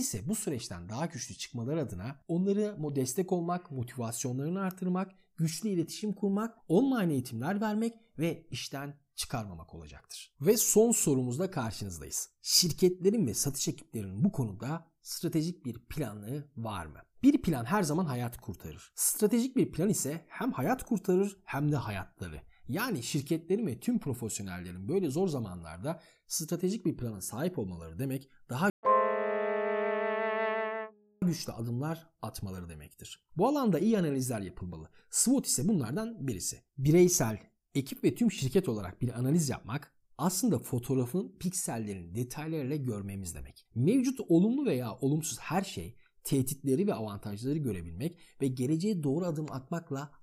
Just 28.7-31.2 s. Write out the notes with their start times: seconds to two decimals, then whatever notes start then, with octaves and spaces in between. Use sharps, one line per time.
28.85 G#3 A3 C5 C6